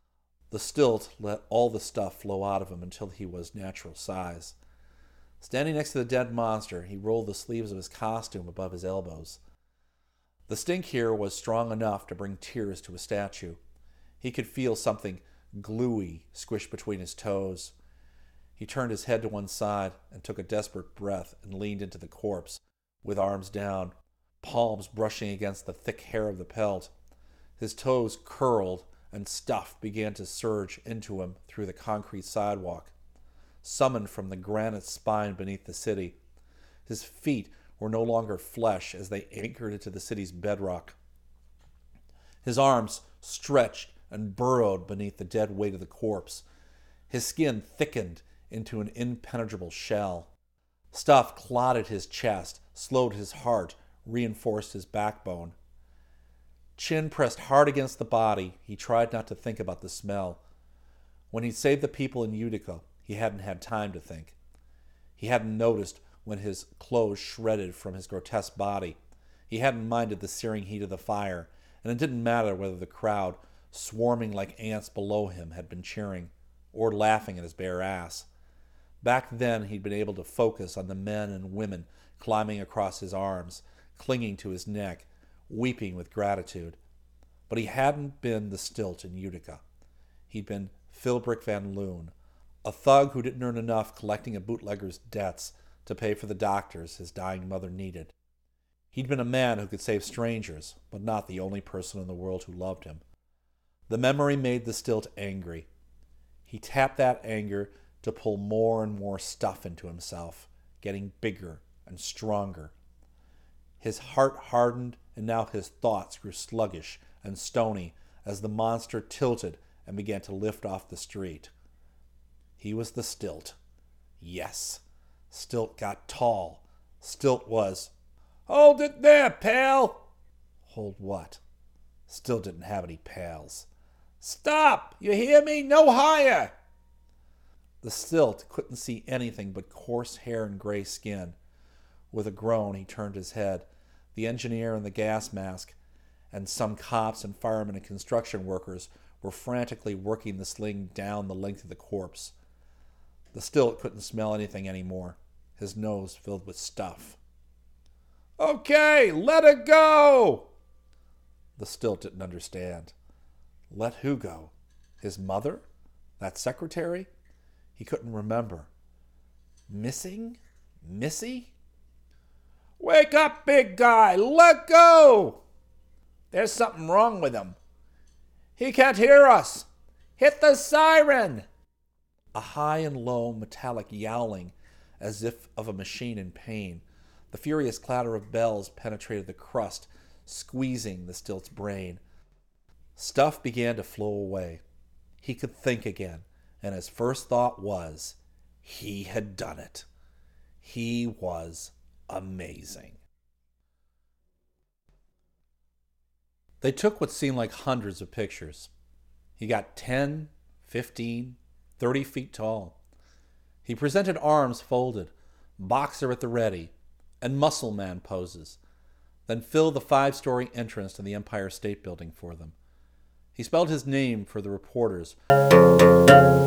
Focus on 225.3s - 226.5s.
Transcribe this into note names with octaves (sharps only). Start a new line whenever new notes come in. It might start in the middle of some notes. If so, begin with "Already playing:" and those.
Already playing: C#3 G#3
F2
F2
C#3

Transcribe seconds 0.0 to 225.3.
The stilt let all the stuff flow out of him until he was natural size. Standing next to the dead monster, he rolled the sleeves of his costume above his elbows. The stink here was strong enough to bring tears to a statue. He could feel something gluey squished between his toes. He turned his head to one side and took a desperate breath and leaned into the corpse, with arms down, palms brushing against the thick hair of the pelt. His toes curled and stuff began to surge into him through the concrete sidewalk. Summoned from the granite spine beneath the city, his feet were no longer flesh as they anchored into the city's bedrock. His arms stretched and burrowed beneath the dead weight of the corpse. His skin thickened into an impenetrable shell. Stuff clotted his chest, slowed his heart, reinforced his backbone. Chin pressed hard against the body. He tried not to think about the smell. When he saved the people in Utica, he hadn't had time to think. He hadn't noticed when his clothes shredded from his grotesque body. He hadn't minded the searing heat of the fire, and it didn't matter whether the crowd, swarming like ants below him, had been cheering or laughing at his bare ass. Back then, he'd been able to focus on the men and women climbing across his arms, clinging to his neck, weeping with gratitude. But he hadn't been the stilt in Utica. He'd been Philbrick Van Loon, a thug who didn't earn enough collecting a bootlegger's debts to pay for the doctors his dying mother needed. He'd been a man who could save strangers, but not the only person in the world who loved him. The memory made the stilt angry. He tapped that anger to pull more and more stuff into himself, getting bigger and stronger. His heart hardened, and now his thoughts grew sluggish and stony as the monster tilted and began to lift off the street. He was the stilt. Yes, Stilt got tall. Stilt was. Hold it there, pal! Hold what? Stilt didn't have any pals. Stop! You hear me? No higher! The stilt couldn't see anything but coarse hair and gray skin. With a groan, he turned his head. The engineer in the gas mask and some cops and firemen and construction workers were frantically working the sling down the length of the corpse. The stilt couldn't smell anything anymore, his nose filled with stuff. Okay, let it go! The stilt didn't understand. Let who go? His mother? That secretary? He couldn't remember. Missing? Missy? Wake up, big guy! Let go! There's something wrong with him. He can't hear us. Hit the siren! A high and low metallic yowling as if of a machine in pain. The furious clatter of bells penetrated the crust, squeezing the stilt's brain. Stuff began to flow away. He could think again, and his first thought was he had done it. He was amazing. They took what seemed like hundreds of pictures. He got 10, 15, 30 feet tall. He presented arms folded, boxer at the ready, and muscle man poses, then filled the five story entrance to the Empire State Building for them. He spelled his name for the reporters